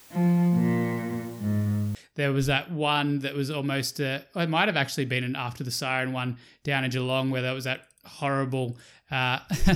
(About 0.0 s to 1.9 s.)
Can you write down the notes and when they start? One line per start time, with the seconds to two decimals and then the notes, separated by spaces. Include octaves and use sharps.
0.12 F3
0.55 A#2
1.40 G#2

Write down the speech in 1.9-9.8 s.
there was that one that was almost, a, it might have actually been an after the siren one down in Geelong where there was that horrible uh,